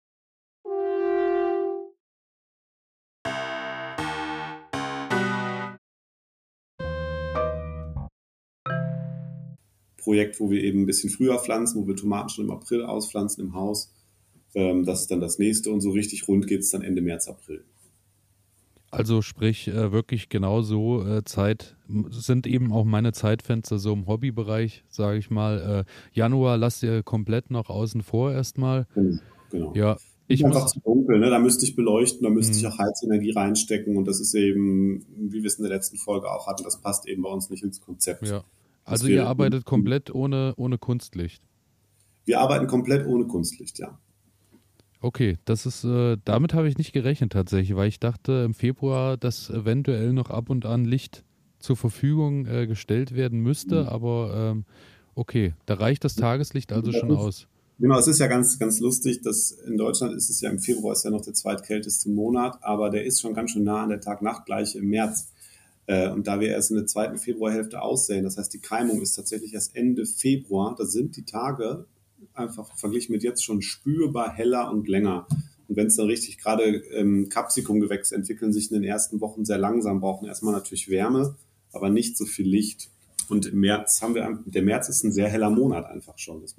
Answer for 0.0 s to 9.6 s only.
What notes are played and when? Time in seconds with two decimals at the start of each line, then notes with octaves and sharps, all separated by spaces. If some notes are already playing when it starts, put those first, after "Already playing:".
0.66 F4 G4
3.25 C2
3.98 D#2
4.73 C#2
5.10 B2 G3 F#4 F#6
6.80 D#2 E3 C5
7.35 B4 D#5 D6
7.95 F1 C#2
8.66 C3 E3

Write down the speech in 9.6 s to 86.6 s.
Projekt, wo wir eben ein bisschen früher pflanzen, wo wir Tomaten schon im April auspflanzen im Haus. Ähm, das ist dann das nächste und so richtig rund geht es dann Ende März, April. Also sprich äh, wirklich genauso äh, Zeit sind eben auch meine Zeitfenster so im Hobbybereich, sage ich mal. Äh, Januar lasst ihr komplett noch außen vor erstmal. Genau. genau. Ja, ich einfach muss, zu dunkel, ne? Da müsste ich beleuchten, da müsste ich mhm. auch Heizenergie reinstecken und das ist eben, wie wir es in der letzten Folge auch hatten, das passt eben bei uns nicht ins Konzept. Ja. Also ihr arbeitet komplett ohne, ohne Kunstlicht. Wir arbeiten komplett ohne Kunstlicht, ja. Okay, das ist, äh, damit habe ich nicht gerechnet tatsächlich, weil ich dachte im Februar, dass eventuell noch ab und an Licht zur Verfügung äh, gestellt werden müsste, mhm. aber ähm, okay, da reicht das Tageslicht also schon aus. Genau, es ist ja ganz, ganz lustig, dass in Deutschland ist es ja im Februar ist ja noch der zweitkälteste Monat, aber der ist schon ganz schön nah an der Tag-Nacht-Gleiche im März. Äh, und da wir erst in der zweiten Februarhälfte aussehen, das heißt, die Keimung ist tatsächlich erst Ende Februar, da sind die Tage einfach verglichen mit jetzt schon spürbar heller und länger. Und wenn es dann richtig gerade ähm, Capsicum-Gewächse entwickeln sich in den ersten Wochen sehr langsam, brauchen erstmal natürlich Wärme, aber nicht so viel Licht. Und im März haben wir, der März ist ein sehr heller Monat einfach schon, das